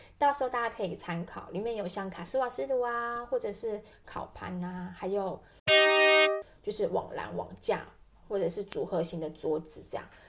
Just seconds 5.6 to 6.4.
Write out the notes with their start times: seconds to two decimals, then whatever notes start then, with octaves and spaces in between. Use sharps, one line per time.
5.68 D#4 G4 D#5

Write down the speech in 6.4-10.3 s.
就是网篮网架，或者是组合型的桌子这样。